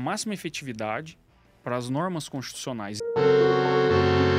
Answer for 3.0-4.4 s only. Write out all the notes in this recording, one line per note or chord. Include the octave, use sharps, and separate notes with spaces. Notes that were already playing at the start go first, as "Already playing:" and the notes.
Already playing: A#4
C#3 F#3 C4 A4
F#4
A4
F#2 C#3 A3 C4 F#4
C#4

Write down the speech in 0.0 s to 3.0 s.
máxima efetividade para as normas constitucionais